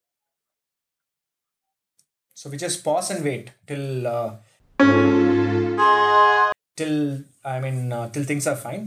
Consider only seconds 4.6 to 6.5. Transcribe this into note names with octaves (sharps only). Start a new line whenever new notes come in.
G#2 C#4 F4 A4
G#4 D#5 F#5 C6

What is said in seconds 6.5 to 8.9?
till i mean uh, till things are fine.